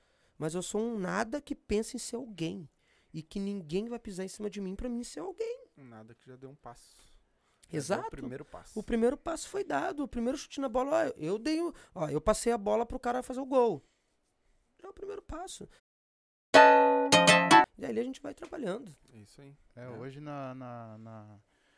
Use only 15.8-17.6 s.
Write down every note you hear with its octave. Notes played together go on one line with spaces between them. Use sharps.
C#4 B4 D#5 A5
F3 D#5
F3 D#5 E5 A5
E4 F#4 A5